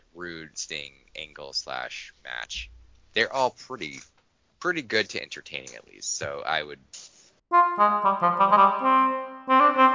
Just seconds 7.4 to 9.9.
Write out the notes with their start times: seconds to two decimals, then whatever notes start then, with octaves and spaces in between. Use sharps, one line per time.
7.53 F4
7.79 G#3
8.05 G3
8.22 F3
8.40 G3
8.52 G#3
8.57 G3
8.83 C4
9.49 C4
9.60 D4
9.77 C4